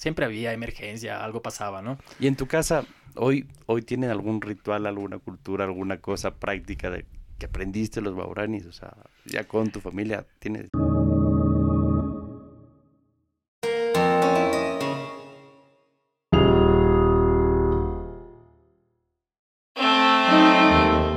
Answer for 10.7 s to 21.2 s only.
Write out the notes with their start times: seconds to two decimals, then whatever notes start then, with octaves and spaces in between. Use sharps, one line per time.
10.74 E2 A#2 D3 G#3 C#4 D#4
13.63 A#3
13.94 F2
14.22 C#4
14.35 E4
14.53 D#5
14.80 C#3
16.32 D#1 G#4 F7
19.77 A3 C4
20.26 F#3 D#4
20.70 D#2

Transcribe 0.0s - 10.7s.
Siempre había emergencia, algo pasaba, ¿no? Y en tu casa, hoy, hoy tienen algún ritual, alguna cultura, alguna cosa práctica de que aprendiste los Guauranis, o sea, ya con tu familia tienes.